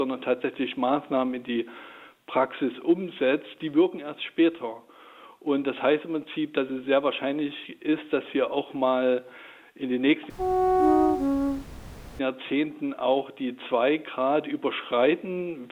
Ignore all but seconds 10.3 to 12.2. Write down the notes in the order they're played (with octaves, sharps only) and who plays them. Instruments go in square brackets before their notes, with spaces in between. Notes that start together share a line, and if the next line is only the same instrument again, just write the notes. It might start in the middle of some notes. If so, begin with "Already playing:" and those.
[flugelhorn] F#4
[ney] D#4
C#4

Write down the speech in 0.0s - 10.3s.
sondern tatsächlich Maßnahmen in die Praxis umsetzt, die wirken erst später. Und das heißt im Prinzip, dass es sehr wahrscheinlich ist, dass wir auch mal in den nächsten